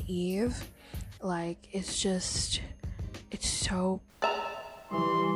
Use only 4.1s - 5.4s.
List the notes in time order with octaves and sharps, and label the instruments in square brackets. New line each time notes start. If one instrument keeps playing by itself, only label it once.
[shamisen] D5 E5 A#5
[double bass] E3 [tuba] G3 [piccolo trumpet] C6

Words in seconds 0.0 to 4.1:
Eve, like it's just it's so